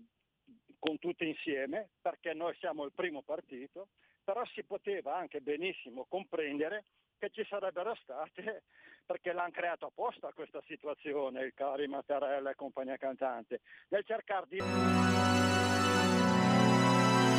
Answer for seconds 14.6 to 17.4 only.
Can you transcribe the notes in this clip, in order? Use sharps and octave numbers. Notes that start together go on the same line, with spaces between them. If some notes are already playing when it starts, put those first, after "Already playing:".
Already playing: G2 F#3 B3 E6
F#6
A5
B2 F#3 A3 C4 B5
E6
G6